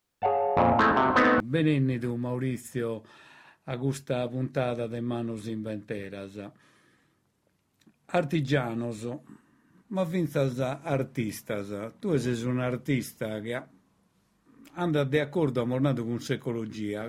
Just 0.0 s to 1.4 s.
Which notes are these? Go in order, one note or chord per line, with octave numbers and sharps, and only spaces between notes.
G#4 C#5 F5 F#5 A5
F2 A#2 C#3
G#3 A3 C4 E4
C3 F#4 E5
A3 B3 C4 D#4 F#5